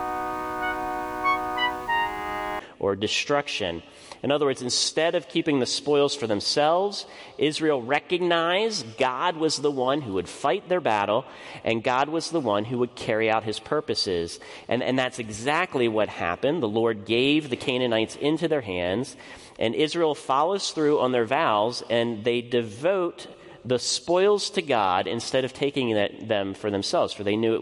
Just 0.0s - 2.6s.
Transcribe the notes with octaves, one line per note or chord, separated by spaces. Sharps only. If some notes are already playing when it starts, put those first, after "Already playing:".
Already playing: B3 D#4 F#4
F#5
C#6
B5
G#3 D#4 F#4 A#5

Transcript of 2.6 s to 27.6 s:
or destruction. In other words, instead of keeping the spoils for themselves, Israel recognized God was the one who would fight their battle, and God was the one who would carry out his purposes. And, and that's exactly what happened. The Lord gave the Canaanites into their hands, and Israel follows through on their vows, and they devote the spoils to God instead of taking that, them for themselves, for they knew it